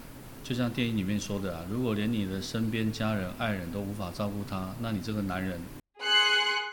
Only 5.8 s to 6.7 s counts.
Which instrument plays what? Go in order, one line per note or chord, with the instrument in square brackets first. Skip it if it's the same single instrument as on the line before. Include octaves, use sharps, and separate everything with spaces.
[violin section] G#4 C6 F#6 C7 C#7